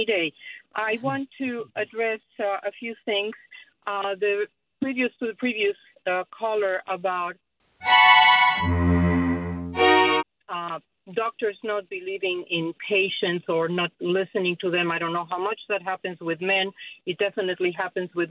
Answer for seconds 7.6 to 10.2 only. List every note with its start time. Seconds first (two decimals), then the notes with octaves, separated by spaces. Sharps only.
7.85 F#5 A5 B5 C#6
8.60 F2
9.78 D#4 F#4 A#4